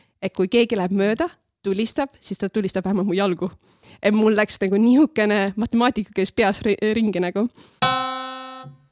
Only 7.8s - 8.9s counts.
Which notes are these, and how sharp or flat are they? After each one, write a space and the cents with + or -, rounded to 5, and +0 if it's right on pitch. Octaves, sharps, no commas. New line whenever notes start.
C4 -5 F#5 +40